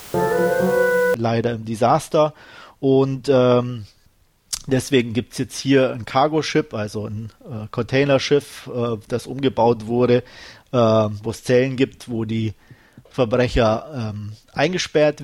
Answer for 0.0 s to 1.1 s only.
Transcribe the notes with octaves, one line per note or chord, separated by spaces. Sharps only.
F3 A4
B4
F3
C5
F#3
B4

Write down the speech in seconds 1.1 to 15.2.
leider im Desaster und ähm, Deswegen gibt's jetzt hier ein Cargo-Ship, also ein äh, Containerschiff, äh, das umgebaut wurde, äh, wo es Zellen gibt, wo die Verbrecher ähm, eingesperrt